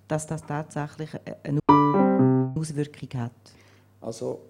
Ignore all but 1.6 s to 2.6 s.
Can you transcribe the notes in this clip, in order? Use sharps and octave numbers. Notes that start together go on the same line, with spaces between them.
D3 B5 D6
G3
C4
C3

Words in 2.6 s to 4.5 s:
Auswirkung hat. Also